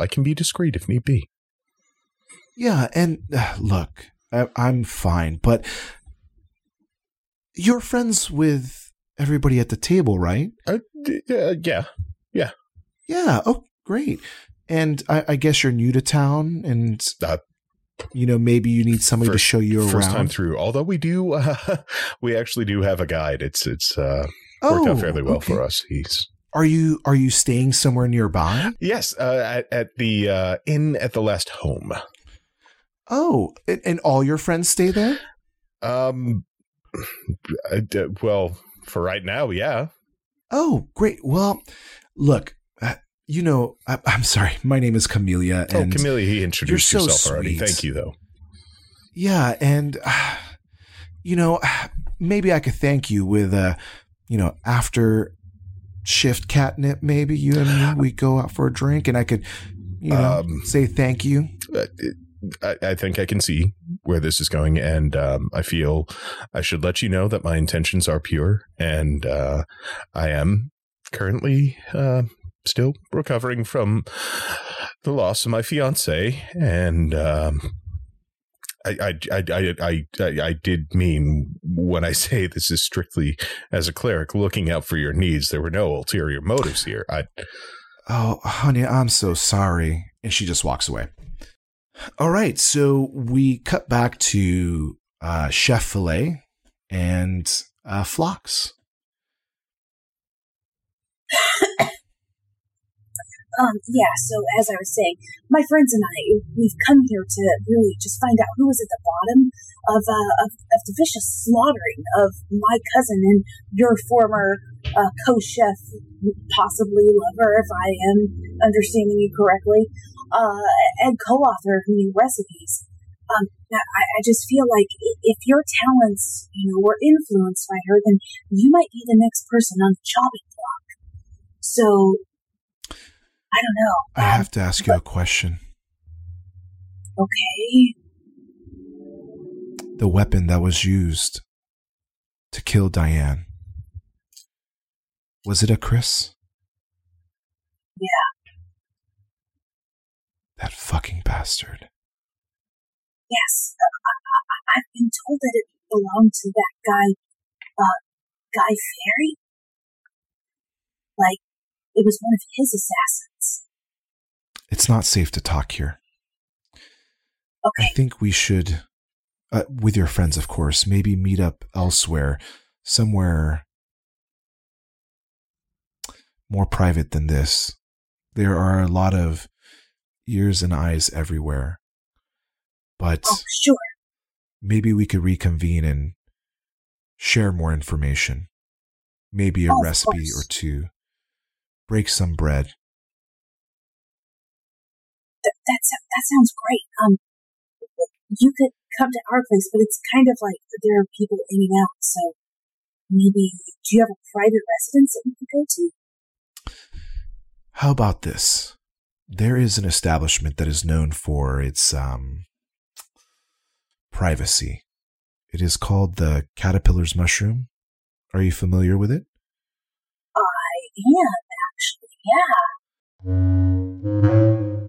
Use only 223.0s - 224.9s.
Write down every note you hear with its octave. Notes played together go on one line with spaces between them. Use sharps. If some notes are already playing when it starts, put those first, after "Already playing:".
F#2
G#2
G#2
A2
G#2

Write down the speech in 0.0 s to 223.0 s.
I can be discreet if need be. Yeah, and uh, look, I, I'm fine, but you're friends with everybody at the table, right? Uh, uh, yeah, Yeah. Oh, great. And I, I guess you're new to town, and Uh, you know maybe you need somebody to show you around first time through. Although we do, uh, we actually do have a guide. It's it's uh, oh, worked out fairly well okay. for us. He's Are you are you staying somewhere nearby? yes, uh, at, at the uh, inn at the last home. Oh, and, and all your friends stay there? Um, I well, for right now, yeah. Oh, great. Well, look, you know, I, I'm sorry. My name is Camellia, oh, and Camellia, he introduced so yourself already. Thank you, though. Yeah, and uh, you know, maybe I could thank you with uh, you know, after shift catnip. Maybe you and me we go out for a drink, and I could, you know, Um, say thank you. Uh, it- I, I think I can see where this is going, and um, I feel I should let you know that my intentions are pure, and uh, I am currently uh, still recovering from the loss of my fiance, and um, I, I, I, I, I, I, I did mean when I say this is strictly as a cleric looking out for your needs. There were no ulterior motives here. I, Oh, honey, I'm so sorry. And she just walks away. All right, so we cut back to uh, Chef Filet and uh, Phlox. Um, yeah, so as I was saying, my friends and I, we've come here to really just find out who was at the bottom of, uh, of, of the vicious slaughtering of my cousin and your former uh, co-chef, possibly lover, if I am understanding you correctly, uh, and co-author of new recipes. Um, I, I just feel like if your talents, you know, were influenced by her, then you might be the next person on the chopping block. So, I don't know. I Um, have to ask you a question. Okay. The weapon that was used to kill Diane, was it a kris? Yeah. That fucking bastard. Yes. Uh, I, I've been told that it belonged to that guy, uh, Guy Fieri. Like, it was one of his assassins. It's not safe to talk here. I think we should, uh, with your friends, of course, maybe meet up elsewhere, somewhere more private than this. There are a lot of ears and eyes everywhere. But Oh, sure. maybe we could reconvene and share more information. Maybe a Oh, recipe or two. Break some bread. That, that, that sounds great. Um, you could come to our place, but it's kind of like there are people in and out, so maybe, do you have a private residence that we could go to? How about this? There is an establishment that is known for its um, privacy. It is called the Caterpillar's Mushroom. Are you familiar with it? I am, actually, yeah.